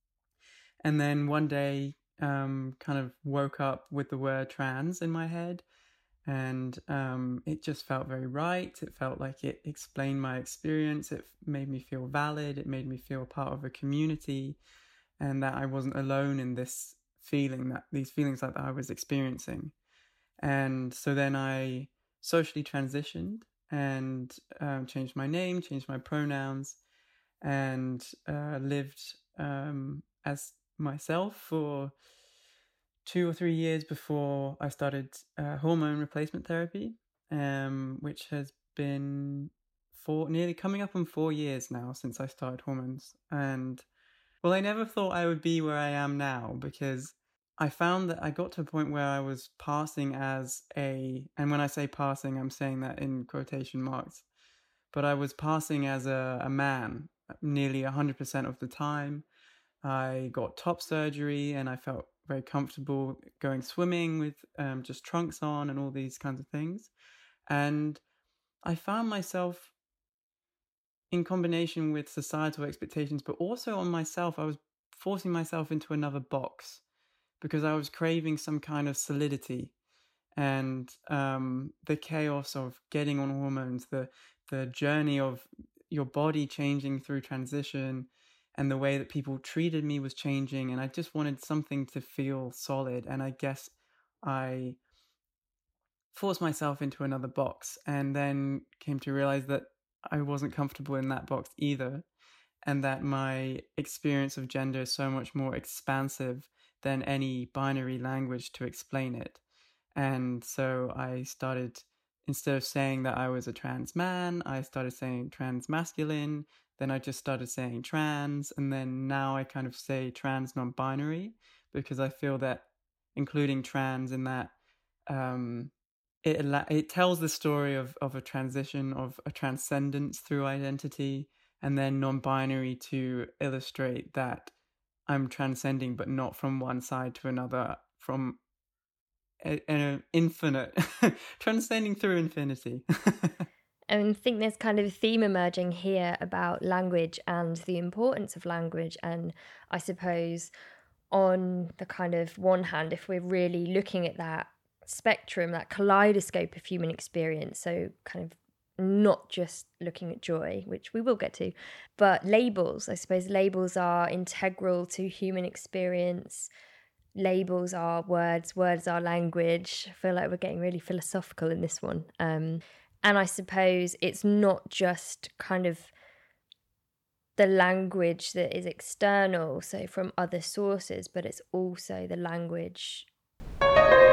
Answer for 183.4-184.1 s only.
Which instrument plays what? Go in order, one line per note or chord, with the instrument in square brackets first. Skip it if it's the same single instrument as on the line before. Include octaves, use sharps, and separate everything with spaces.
[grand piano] C#5
D#5
C5